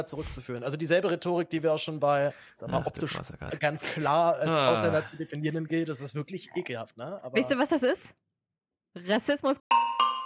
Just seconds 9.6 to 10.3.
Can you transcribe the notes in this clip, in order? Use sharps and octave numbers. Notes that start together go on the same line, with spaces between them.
A#5 C6
C6 D6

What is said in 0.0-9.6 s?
zurückzuführen. Also dieselbe Rhetorik, die wir auch schon bei sag mal, Ach, optisch ganz klar als Ah. Ausländer zu definieren gilt. Das ist wirklich ekelhaft, ne? Aber Weißt du, was das ist? Rassismus